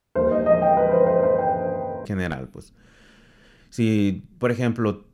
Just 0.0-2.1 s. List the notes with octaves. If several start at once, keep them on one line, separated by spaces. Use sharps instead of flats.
D#2 D#3 G3 C5
D#5
D#5
G5
B4
C5
C5
C5
G5